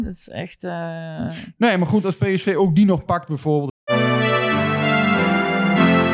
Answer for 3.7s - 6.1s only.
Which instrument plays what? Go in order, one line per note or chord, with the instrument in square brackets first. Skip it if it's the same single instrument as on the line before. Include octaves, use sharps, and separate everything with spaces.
[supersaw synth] B2 A3 D5
E5
G2 D3 A3
F5
F2 E3 G3
F2 C3 F3 A3 E5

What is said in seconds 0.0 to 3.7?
Dat is echt... eh, Nee, maar goed, als PSV ook die nog pakt bijvoorbeeld.